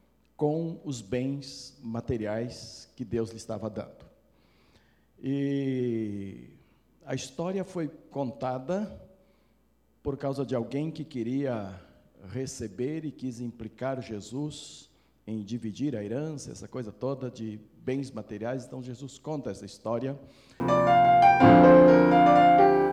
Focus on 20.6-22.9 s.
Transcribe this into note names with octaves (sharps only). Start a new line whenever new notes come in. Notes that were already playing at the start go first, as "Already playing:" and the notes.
Already playing: D2 C3 F3 A#3
D5
F5
F5
G5
D2 D3 F3 C4 F5
C5
A#4
F5
D5
F5
G4